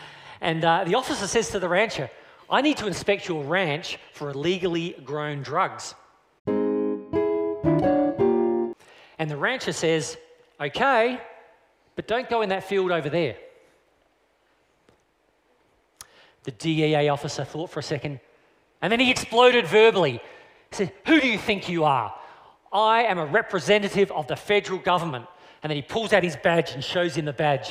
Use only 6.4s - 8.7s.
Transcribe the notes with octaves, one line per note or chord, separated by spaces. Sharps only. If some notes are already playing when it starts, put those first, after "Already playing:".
G#3 C4 D#4
E4 G#4
D#3 D4 E4 F4
D4 C#5 F#5
A#3 F4 G4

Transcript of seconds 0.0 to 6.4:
And uh, the officer says to the rancher, I need to inspect your ranch for illegally grown drugs.